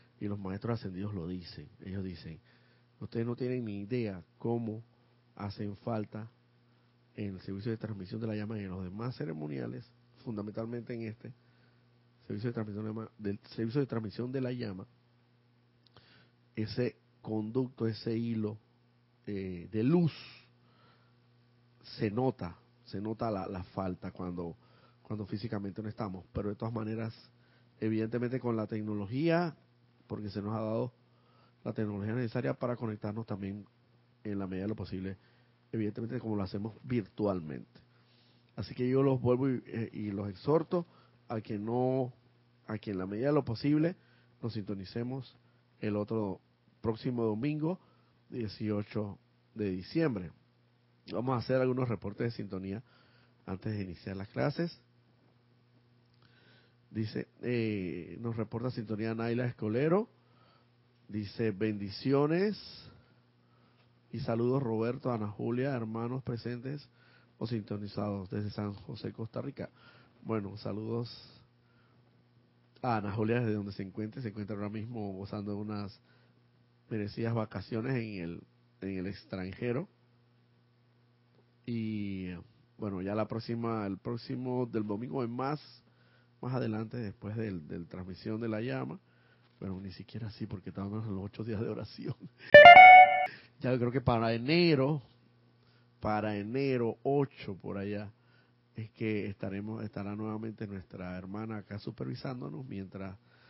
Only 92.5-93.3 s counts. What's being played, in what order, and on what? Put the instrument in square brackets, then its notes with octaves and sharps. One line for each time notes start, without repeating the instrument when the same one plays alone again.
[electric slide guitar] D5
F5
F#5